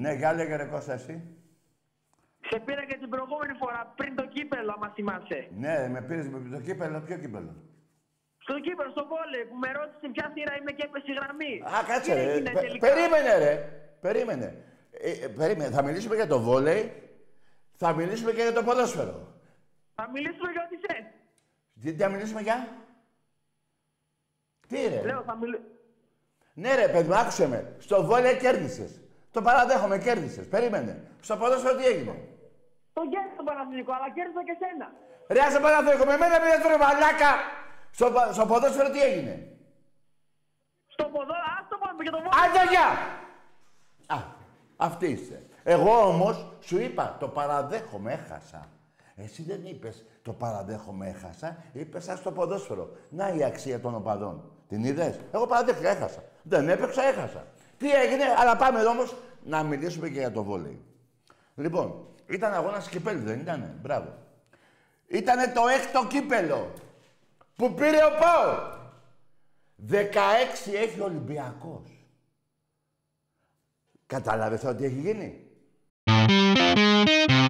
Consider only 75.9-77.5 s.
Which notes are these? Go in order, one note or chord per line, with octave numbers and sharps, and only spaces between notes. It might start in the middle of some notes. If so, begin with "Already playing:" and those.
A2
G3
C4 F4
G#3
D#4
C3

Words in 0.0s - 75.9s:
Ναι, για λέγε ρε Κώστα εσύ. Σε πήρα και την προηγούμενη φορά, πριν το κύπελο, άμα θυμάσαι. Ναι, με πήρες με το κύπελο. Ποιο κύπελο; Στο κύπελο, στο βόλεϊ, που με ρώτησε ποια θύρα είμαι και έπεσε η γραμμή. Α, κάτσε Τι ρε. έγινε Πε- τελικά; περίμενε ρε. Περίμενε. Ε, ε, περίμενε. Θα μιλήσουμε για το βόλεϊ. Θα μιλήσουμε και για το ποδόσφαιρο. Θα μιλήσουμε για ό,τι θες. Τι, τι θα μιλήσουμε για; Τι ρε; Λέω, θα μιλήσουμε. Ναι ρε παιδί μου, άκουσε με. Στο βόλεϊ κέρδισες. Το παραδέχομαι, κέρδισες. Περίμενε. Στο ποδόσφαιρο τι έγινε; Το κέρδισα τον Παναθηνικό, αλλά κέρδισα και σένα. Ρε άσε παραδέχομαι. Με εμένα πήγες ρε μαλάκα. Στο, πα- στο ποδόσφαιρο τι έγινε; Στο ποδό, ας το πάμε και το βόλεϊ. Άντε γεια! Α, αυτή είστε. Εγώ όμως σου είπα, το παραδέχομαι, έχασα. Εσύ δεν είπες, το παραδέχομαι, έχασα. Είπες, ας το ποδόσφαιρο. Να η αξία των οπαδών. Την είδες; Εγώ παραδέχτηκα, έχασα. Δεν έπαιξα, έχασα. Τι έγινε, αλλά πάμε εδώ όμως να μιλήσουμε και για το βόλεϊ. Λοιπόν, ήταν αγώνας κυπέλου, δεν ήτανε; Μπράβο. Ήτανε το έκτο κύπελο που πήρε ο ΠΑΟ. 16 έχει ο Ολυμπιακός. Κατάλαβες ότι έχει γίνει;